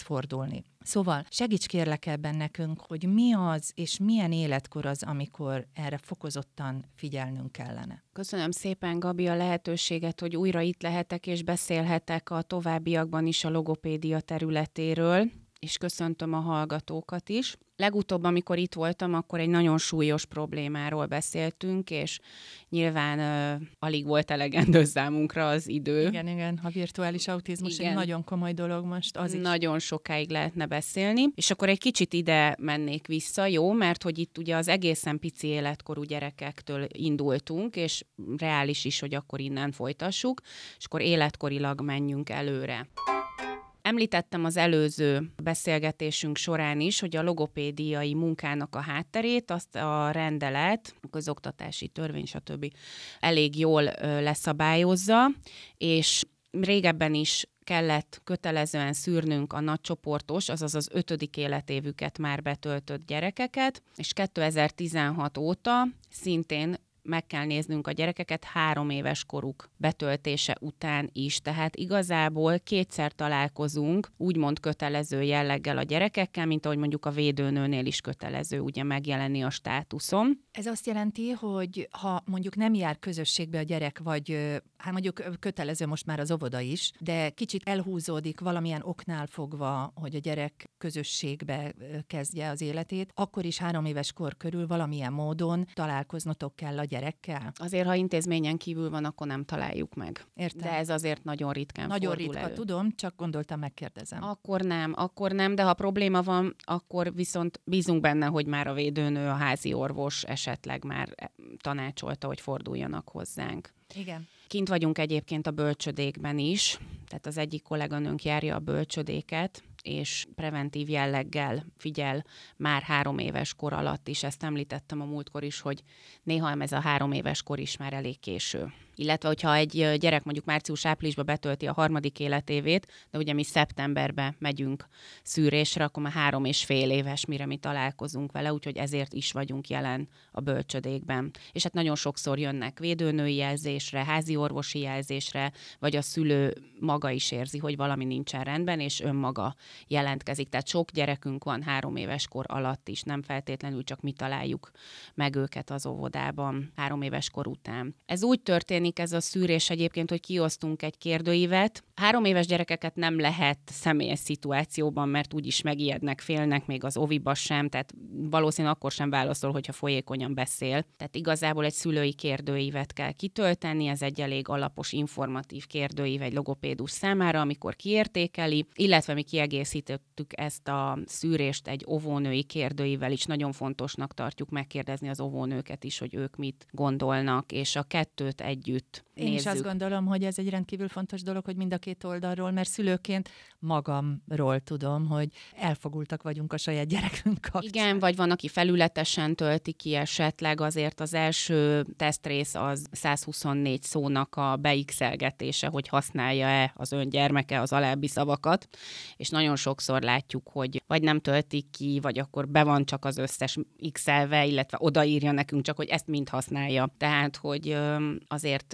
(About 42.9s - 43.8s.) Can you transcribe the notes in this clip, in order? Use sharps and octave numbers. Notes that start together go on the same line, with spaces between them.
C#6
C#4 E4 G4 C6 D6
C4 E4 G#4